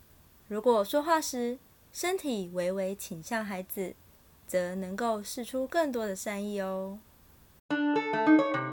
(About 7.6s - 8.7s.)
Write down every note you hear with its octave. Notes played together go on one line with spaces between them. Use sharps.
D4
A4
A3
D#4
C#5
C3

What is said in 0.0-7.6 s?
如果说话时身体微微倾向孩子，则能够释出更多的善意哦。